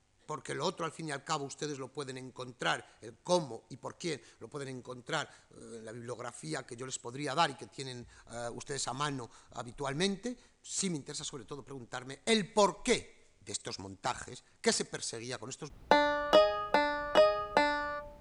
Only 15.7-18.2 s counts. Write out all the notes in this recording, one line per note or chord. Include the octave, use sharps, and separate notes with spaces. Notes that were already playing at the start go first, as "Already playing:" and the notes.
D4
G#4 D#5
D4
G#4 D#5
D4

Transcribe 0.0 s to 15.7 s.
porque lo otro al fin y al cabo ustedes lo pueden encontrar, el cómo y por qué lo pueden encontrar eh, en la bibliografía que yo les podría dar y que tienen uh, ustedes a mano habitualmente, sí me interesa sobre todo preguntarme el por qué de estos montajes, qué se perseguía con estos